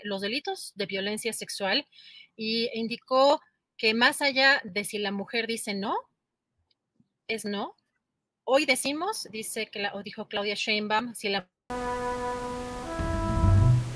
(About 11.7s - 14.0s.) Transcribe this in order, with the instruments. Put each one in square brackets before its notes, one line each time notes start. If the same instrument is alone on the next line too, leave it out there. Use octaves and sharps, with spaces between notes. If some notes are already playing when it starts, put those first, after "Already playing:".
Already playing: [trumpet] B3
B3
E4
[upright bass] E2
G2
A2
E2
G2
B2